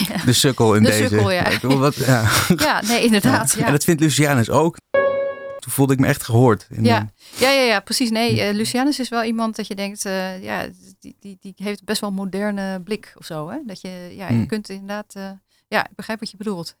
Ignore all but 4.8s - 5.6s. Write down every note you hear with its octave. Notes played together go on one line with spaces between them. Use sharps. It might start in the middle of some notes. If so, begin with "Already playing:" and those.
C#5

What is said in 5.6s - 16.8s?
Toen voelde ik me echt gehoord. In Ja. de- Ja, ja, ja, precies. Nee, eh, Lucianus is wel iemand dat je denkt, eh, ja, die, die, die heeft best wel een moderne blik of zo. Hè? Dat je, ja, je Hmm. kunt inderdaad, eh, ja, ik begrijp wat je bedoelt.